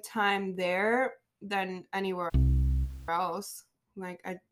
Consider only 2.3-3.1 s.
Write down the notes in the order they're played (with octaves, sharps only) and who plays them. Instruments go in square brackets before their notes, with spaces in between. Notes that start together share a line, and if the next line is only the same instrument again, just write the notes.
[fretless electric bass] C2